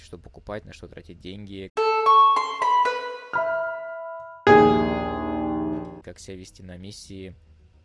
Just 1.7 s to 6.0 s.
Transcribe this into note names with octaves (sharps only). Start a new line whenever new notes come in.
A4
C#6
C6
B5
B4
E5 B5 F6
A#1 D#2 G#4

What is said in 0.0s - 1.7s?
что покупать, на что тратить деньги,